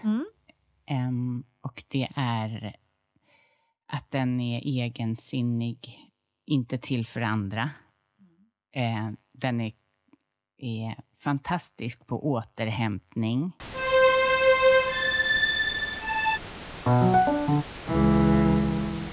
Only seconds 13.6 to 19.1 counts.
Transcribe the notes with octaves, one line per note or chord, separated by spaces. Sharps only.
C5
A6
A5
B2
F#3
F#5
D4
D3
C#2 E3